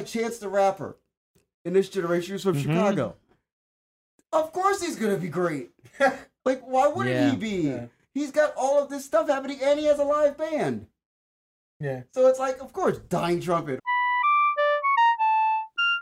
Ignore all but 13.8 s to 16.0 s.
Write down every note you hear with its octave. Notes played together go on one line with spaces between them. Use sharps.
B5
D6
D5
C#6
A#5
A5
F6